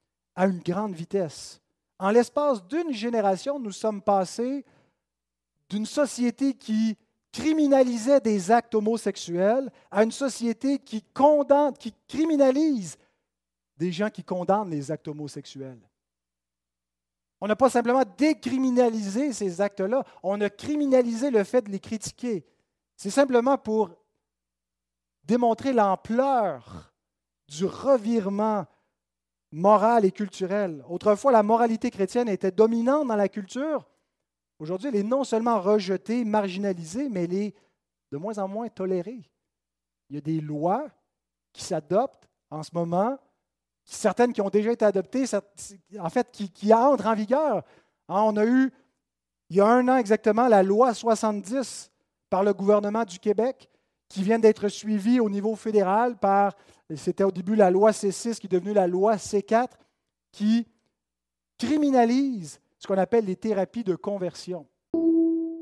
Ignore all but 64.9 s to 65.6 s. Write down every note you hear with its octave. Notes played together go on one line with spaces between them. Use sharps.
E4